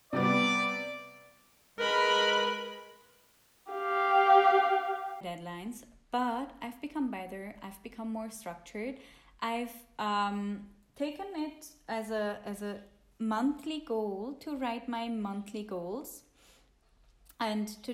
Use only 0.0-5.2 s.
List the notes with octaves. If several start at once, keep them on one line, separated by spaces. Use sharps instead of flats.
C3 G3 B3 D5
G#3 A#4 B4 B5
G4 F5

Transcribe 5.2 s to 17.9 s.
deadlines, but I've become better, I've become more structured. I've um, taken it as a as a monthly goal to write my monthly goals and to